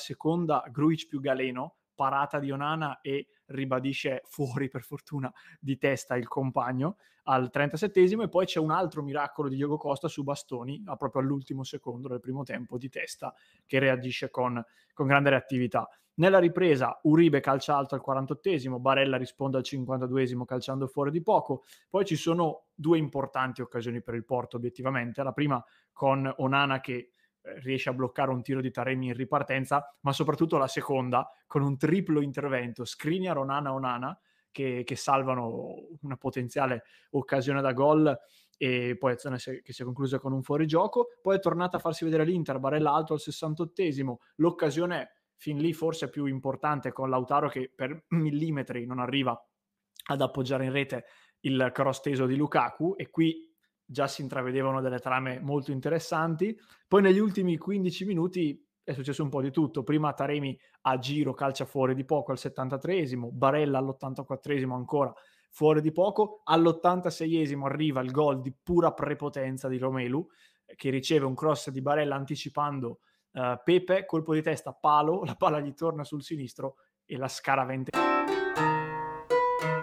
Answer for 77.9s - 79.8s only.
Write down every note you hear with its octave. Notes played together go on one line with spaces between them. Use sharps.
C4 D4 E4 F#4
F#4 G4
C3 D#3 A#5
B4
D#3 B4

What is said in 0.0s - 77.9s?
seconda Gruic più Galeno parata di Onana e ribadisce fuori per fortuna di testa il compagno al 37esimo e poi c'è un altro miracolo di Diego Costa su Bastoni proprio all'ultimo secondo del primo tempo di testa che reagisce con, con grande reattività. Nella ripresa Uribe calcia alto al 48esimo, Barella risponde al 52esimo calciando fuori di poco. Poi ci sono due importanti occasioni per il Porto obiettivamente. La prima con Onana che riesce a bloccare un tiro di Taremi in ripartenza, ma soprattutto la seconda con un triplo intervento, Skriniar, Onana, Onana, che, che salvano una potenziale occasione da gol e poi azione che si è conclusa con un fuorigioco. Poi è tornata a farsi vedere l'Inter, Barella alto al 68esimo, l'occasione fin lì forse più importante con Lautaro che per millimetri non arriva ad appoggiare in rete il cross teso di Lukaku e qui già si intravedevano delle trame molto interessanti. Poi negli ultimi 15 minuti è successo un po' di tutto. Prima Taremi a giro calcia fuori di poco al 73esimo, Barella all'84esimo ancora fuori di poco, all'86esimo arriva il gol di pura prepotenza di Romelu che riceve un cross di Barella anticipando uh, Pepe, colpo di testa, palo, la palla gli torna sul sinistro e la scaraventa